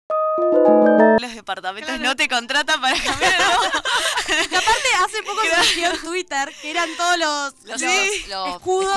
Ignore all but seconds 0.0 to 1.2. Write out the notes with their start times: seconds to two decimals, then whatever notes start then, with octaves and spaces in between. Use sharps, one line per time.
0.10 D#5 D#6
0.38 F4 D#5
0.52 D#4 B4 C5
0.65 A3 D#4 D#5 G#5
0.82 A3 D5 G6
0.98 A3 A4 E5 A#5 A6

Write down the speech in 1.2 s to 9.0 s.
los departamentos no te contratan para cambiar el logo". Que aparte hace poco surgió en Twitter que eran todos los, Los- los los escudos,